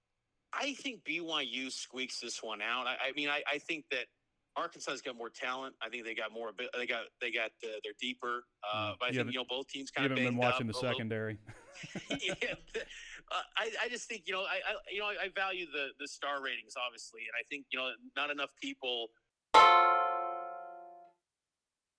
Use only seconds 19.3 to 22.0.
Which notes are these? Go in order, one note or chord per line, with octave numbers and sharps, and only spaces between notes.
F3 F#3 F4 A4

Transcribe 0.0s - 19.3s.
I think BYU squeaks this one out. I, I mean, I, I think that Arkansas's got more talent. I think they got more. They got they got uh, they're deeper. Uh, mm. but I think you know both teams kind of. You haven't been watching the secondary. yeah, uh, I, I just think you know I, I you know I value the the star ratings obviously, and I think you know not enough people